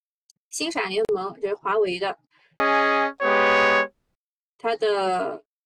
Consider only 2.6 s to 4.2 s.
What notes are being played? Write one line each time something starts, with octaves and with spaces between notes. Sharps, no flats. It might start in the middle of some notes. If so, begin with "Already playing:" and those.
Already playing: C#4 G#4 D#5
G#3 B3 G4 C#5